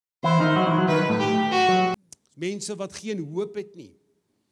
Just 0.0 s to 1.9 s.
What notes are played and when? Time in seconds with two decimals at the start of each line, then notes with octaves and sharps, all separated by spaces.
0.24 E3 E4 C5
0.40 D#3 D#4
0.56 F#3 F#4
0.67 E3 E4
0.78 F#3 F#4
0.88 D#3 D#4 B4
1.09 A2 A3
1.20 G4
1.51 F#4
1.68 F#3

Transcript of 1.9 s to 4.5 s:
Mense wat geen hoop het nie.